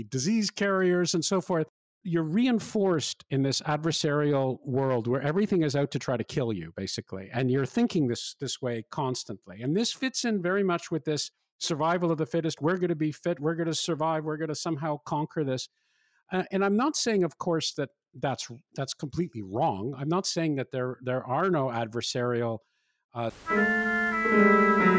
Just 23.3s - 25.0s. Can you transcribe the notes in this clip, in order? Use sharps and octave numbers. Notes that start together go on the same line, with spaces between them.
G#3 E4
A3 F4
F4
E4
A3
G#3
G3
F#3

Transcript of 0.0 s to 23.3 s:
disease carriers and so forth you're reinforced in this adversarial world where everything is out to try to kill you basically and you're thinking this this way constantly. And this fits in very much with this survival of the fittest. We're going to be fit. We're going to survive. We're going to somehow conquer this. Uh, and i'm not saying of course that that's that's completely wrong. I'm not saying that there there are no adversarial uh,